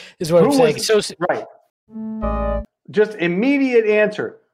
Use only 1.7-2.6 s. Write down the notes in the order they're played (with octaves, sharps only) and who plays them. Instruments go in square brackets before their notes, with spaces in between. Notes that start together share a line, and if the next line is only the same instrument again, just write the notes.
[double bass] A3
[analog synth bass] A1 [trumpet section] G#3 D#5 [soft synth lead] D5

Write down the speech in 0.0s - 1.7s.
is what I'm saying. was- So Right.